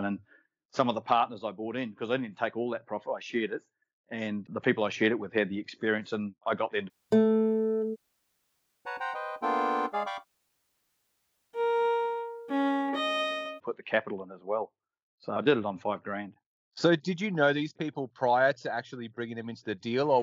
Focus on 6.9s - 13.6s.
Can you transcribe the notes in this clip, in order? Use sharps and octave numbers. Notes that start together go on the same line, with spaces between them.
A3
B4 C#5 F#5 A5 A#5
C5 F#5 G5 A#5
B4 C5 D#5 G5
A#3 B3 D4 F4 A4 G5
G#3 G#4 D5 F5
D5 F5 G5 B5 C#6 D6
A#4
C#4
D#5